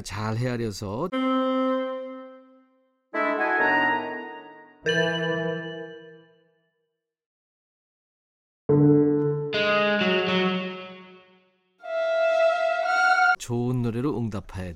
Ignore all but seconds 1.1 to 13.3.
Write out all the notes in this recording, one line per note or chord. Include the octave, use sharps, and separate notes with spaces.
C4
G#3 A3 D4 E4
F#4 A4 D#5 F#5 G#5
A2 D#3 B3 D4 A#5
E3 A#4 A6 F#7
D3
G#3
F#3
F#3
E5 F5
F#5 F6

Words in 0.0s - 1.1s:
잘 헤아려서